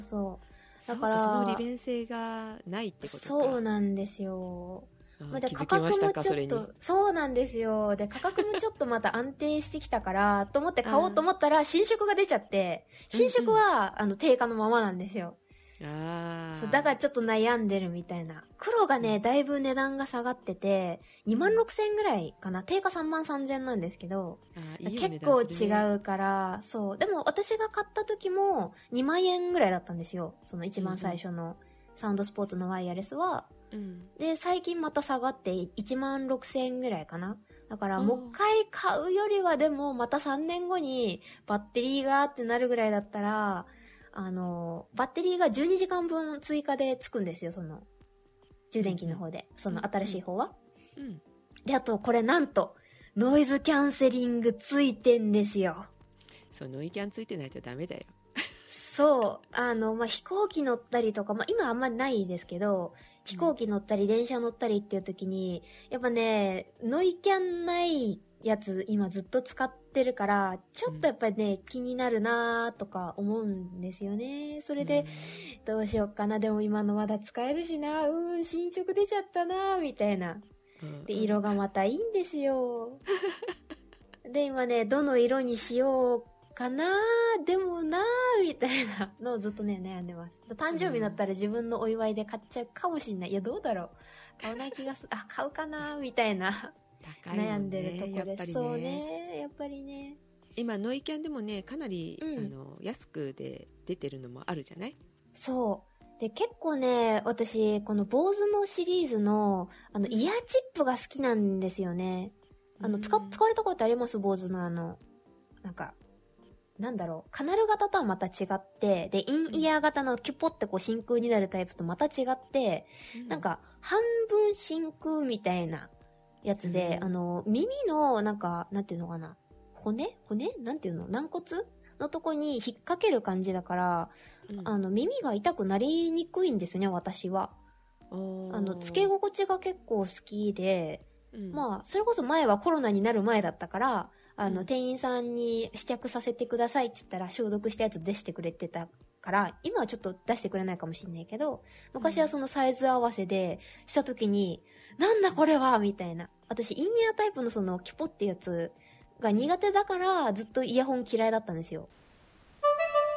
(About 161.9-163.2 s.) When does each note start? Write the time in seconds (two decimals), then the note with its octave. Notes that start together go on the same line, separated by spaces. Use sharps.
162.63 D5
162.79 E5
162.94 D5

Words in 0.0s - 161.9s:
そうだからその利便性がないってことか。そうなんですよ。うんまあ、で気価格もち。ょっと、そうなんですよ。で、価格もちょっとまた安定してきたから、と思って買おうと思ったら、新色が出ちゃって、新色は、あの、定価のままなんですよ。ああ。そう、だからちょっと悩んでるみたいな。黒がね、だいぶ値段が下がってて、2万6千ぐらいかな。定価3万3千なんですけど、いい結構違うから、そう。でも私が買った時も2万円ぐらいだったんですよ。その一番最初のサウンドスポーツのワイヤレスは。うん。で、最近また下がって1万6千円ぐらいかな。だからうんもう一回買うよりはでもまた3年後にバッテリーがってなるぐらいだったら、あの、バッテリーが12時間分追加でつくんですよ、その、充電器の方で。その新しい方は。うん。で、あと、これなんと、ノイズキャンセリングついてんですよ。そう、ノイキャンついてないとダメだよ。そう。あの、まあ、飛行機乗ったりとか、まあ、今あんまりないですけど、飛行機乗ったり、電車乗ったりっていう時に、やっぱね、ノイキャンないやつ、今ずっと使ってるから、ちょっとやっぱりね、気になるなーとか思うんですよね。それで、どうしよっかな、でも今のまだ使えるしな、うーん、新色出ちゃったなーみたいな。うん、で、色がまたいいんですよ。で、今ね、どの色にしようかなでもなみたいなのをずっとね、悩んでます。誕生日になったら自分のお祝いで買っちゃうかもしんない。いや、どうだろう。買わない気がする。あ、買うかなみたいな、高いね悩んでるとこです。やっぱりそうね。ね。やっぱりね。今、ノイキャンでもね、かなり、うんあの、安くで出てるのもあるじゃない？そう。で、結構ね、私、この坊主のシリーズの、あの、イヤーチップが好きなんですよね。あの、使っ、使われたことあります？坊主のあの、なんか、なんだろう、カナル型とはまた違って、で、インイヤー型のキュポってこう真空になるタイプとまた違って、なん、か、半分真空みたいなやつで、うん。あの、耳の、なんか、なんていうのかな、骨？骨？なんていうの？軟骨？のとこに引っ掛ける感じだから、うん、あの、耳が痛くなりにくいんですね、私は。あの、付け心地が結構好きで、うん。まあ、それこそ前はコロナになる前だったから、あの、うん。店員さんに試着させてくださいって言ったら消毒したやつ出してくれてたから、今はちょっと出してくれないかもしれないけど、昔はそのサイズ合わせでした時に、なんだこれはみたいな。私、インイヤータイプのそのキュポってやつが苦手だから、ずっとイヤホン嫌いだったんですよ。